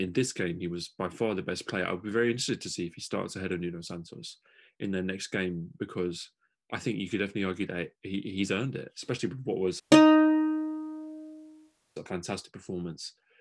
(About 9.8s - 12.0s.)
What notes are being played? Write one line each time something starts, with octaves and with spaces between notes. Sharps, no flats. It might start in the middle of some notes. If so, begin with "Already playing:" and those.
D#4 D#5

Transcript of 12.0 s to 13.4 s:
a fantastic performance